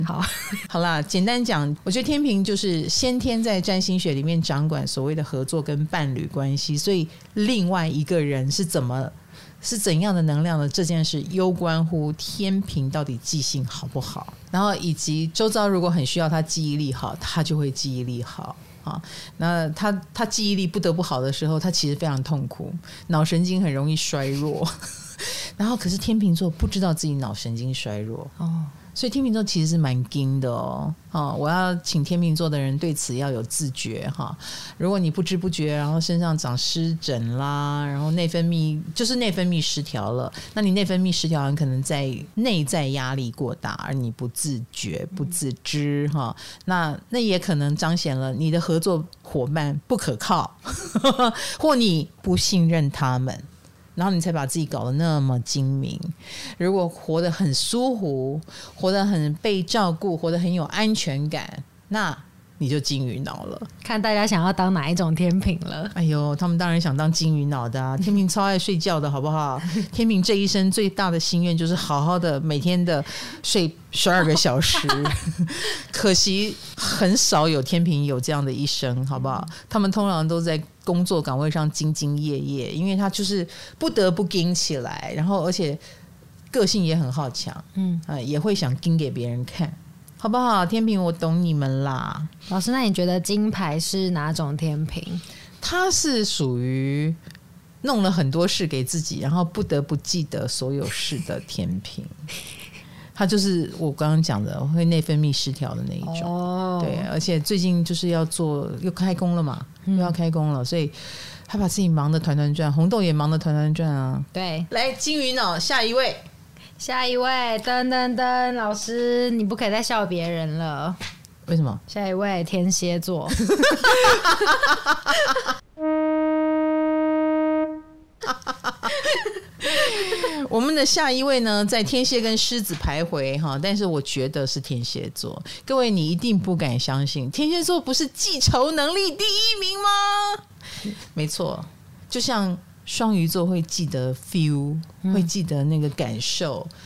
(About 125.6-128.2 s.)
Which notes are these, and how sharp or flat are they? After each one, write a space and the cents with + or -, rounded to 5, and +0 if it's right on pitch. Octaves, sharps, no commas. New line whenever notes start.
D#4 +5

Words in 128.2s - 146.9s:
我们的下一位呢，在天蝎跟狮子徘徊哈，但是我觉得是天蝎座。各位，你一定不敢相信，天蝎座不是记仇能力第一名吗？没错，就像双鱼座会记得 feel，会记得那个感受。